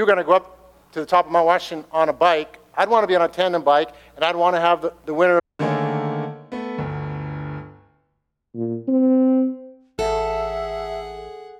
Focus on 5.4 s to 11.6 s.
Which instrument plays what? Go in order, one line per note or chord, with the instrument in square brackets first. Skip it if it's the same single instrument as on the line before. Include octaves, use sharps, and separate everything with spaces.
[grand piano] D3 D#3 A3 A#3 G#4 C#5
A3 B3
G1 D2
[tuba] A#2
C4
[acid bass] A1 [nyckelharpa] G#4 F#5 [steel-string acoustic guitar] A4 [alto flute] E5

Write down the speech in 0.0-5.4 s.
were going to go up to the top of Mount Washington on a bike, I'd want to be on a tandem bike, and I'd want to have the, the winner